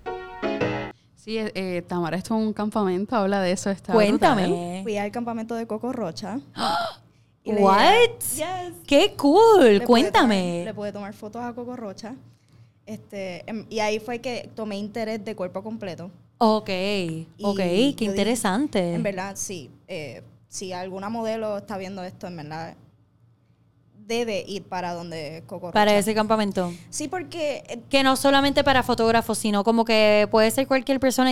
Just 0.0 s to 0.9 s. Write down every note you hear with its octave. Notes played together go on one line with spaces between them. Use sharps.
F#4 A#4
G#3 C#4 E4 F4
B1 G#3 D#4 B4 E7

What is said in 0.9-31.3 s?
Sí, eh, eh, Tamara estuvo en un campamento, habla de eso. Está brutal. Cuéntame. Fui al campamento de Coco Rocha. What? Yes. Qué cool, Le pude cuéntame. tomar- le pude tomar fotos a Coco Rocha. Este, em, y ahí fue que tomé interés de cuerpo completo. Ok, Y ok, qué dije, interesante. En verdad, sí. eh, si alguna modelo está viendo esto, en verdad, debe ir para donde Coco Rocha. para ese campamento. Sí, porque eh, Que no solamente para fotógrafos, sino como que puede ser cualquier persona